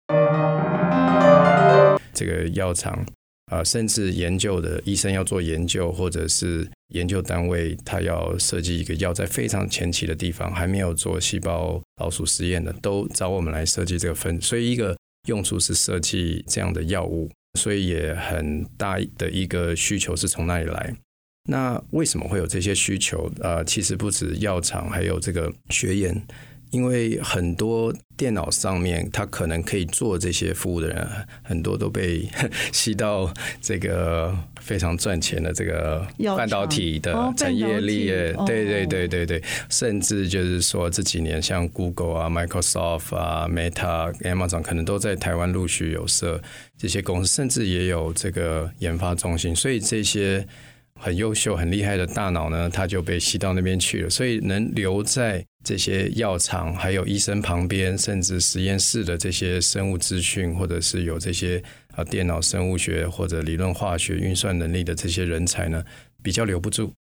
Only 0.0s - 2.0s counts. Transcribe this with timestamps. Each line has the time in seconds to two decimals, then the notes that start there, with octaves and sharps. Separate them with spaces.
0.09 D#3 D5
0.26 D#3
0.34 D#5
0.42 D#3
0.58 F2
0.75 F2
0.91 C4
1.08 F2 D#5
1.21 D3 D5
1.33 D#5
1.40 D3 F5
1.57 G3 D#5
1.69 C5
1.74 G3 D5